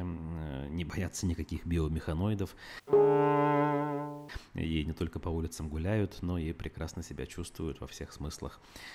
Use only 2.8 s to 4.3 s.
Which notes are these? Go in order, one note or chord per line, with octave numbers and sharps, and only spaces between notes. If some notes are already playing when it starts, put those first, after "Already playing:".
D3 G#4